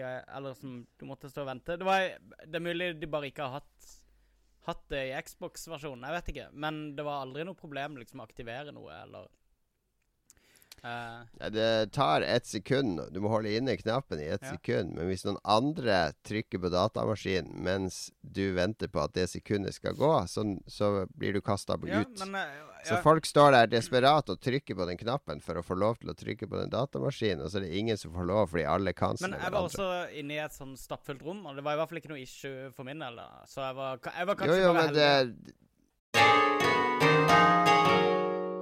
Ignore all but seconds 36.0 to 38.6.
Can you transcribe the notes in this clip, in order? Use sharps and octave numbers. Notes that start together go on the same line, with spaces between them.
D4 G#4 A4 C5 C#5 D#5
B3 F#4
D#3 D4 D#4 C5
F3 D#4 G#4
G#4 C#5 D#5 F#5
F#3 A#4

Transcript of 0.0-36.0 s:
Eller som du måtte stå og vente. Det, var, det er mulig de bare ikke har hatt Hatt det i Xbox-versjonen, jeg vet ikke. Men det var aldri noe problem liksom å aktivere noe, eller Eh, Ja, det tar ett sekund. Du må holde inne knappen i ett Ja. sekund. Men hvis noen andre trykker på datamaskinen mens du venter på at det sekundet skal gå, så, så blir du kasta ja, ut. men eh, Så folk står der desperat og trykker på den knappen for å få lov til å trykke på den datamaskinen, og så er det ingen som får lov fordi alle canceler Men jeg var også inne i et sånn stappfullt rom, og det var i hvert fall ikke noe issue for min del. Så jeg var, jeg var kanskje jo, bare men det, heldig.